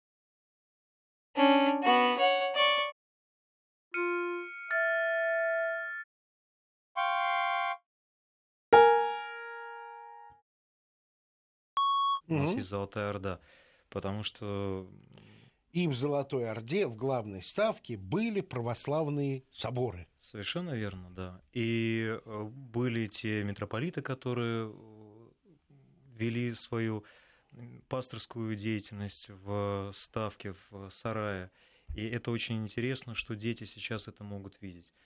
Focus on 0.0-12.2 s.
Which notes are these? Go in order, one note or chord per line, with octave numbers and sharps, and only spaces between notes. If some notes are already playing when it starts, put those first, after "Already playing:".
C#4 D4
B3 F#4
C#5 F#5
D5 C#6
F4 F6 C#7 D#7
E5 F6 A6
F5 G5 C6 C#6
A#4 G#5
C#6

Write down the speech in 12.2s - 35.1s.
У нас есть Золотая Орда. Потому что и в Золотой Орде в главной ставке были православные соборы. Совершенно верно, да. И э, были те митрополиты, которые э, вели свою пасторскую деятельность в ставке, в сарае. И это очень интересно, что дети сейчас это могут видеть.